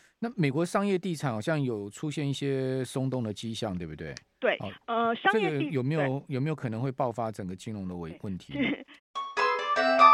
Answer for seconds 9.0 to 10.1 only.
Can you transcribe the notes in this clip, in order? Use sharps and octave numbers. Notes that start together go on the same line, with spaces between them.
C#6
G#4 B4 C6 E6
D5
C4 E5 F#5
A5 D6 D#6